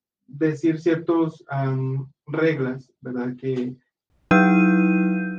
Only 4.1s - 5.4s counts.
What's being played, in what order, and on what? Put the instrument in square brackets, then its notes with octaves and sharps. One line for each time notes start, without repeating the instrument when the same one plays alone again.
[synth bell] F#3 D#4 E4 B4 G6 D#7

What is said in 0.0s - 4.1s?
decir ciertas reglas, ¿verdad? Que,